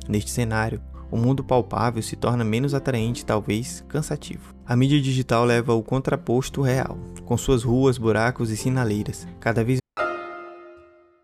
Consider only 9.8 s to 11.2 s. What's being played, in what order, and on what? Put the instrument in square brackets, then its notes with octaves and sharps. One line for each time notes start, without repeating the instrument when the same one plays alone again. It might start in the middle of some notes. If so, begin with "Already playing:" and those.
[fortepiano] F4 D#5 F5 D#6 E6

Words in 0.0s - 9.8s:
Neste cenário, o mundo palpável se torna menos atraente, talvez cansativo. A mídia digital leva o contraposto real, com suas ruas, buracos e sinaleiras, cada vez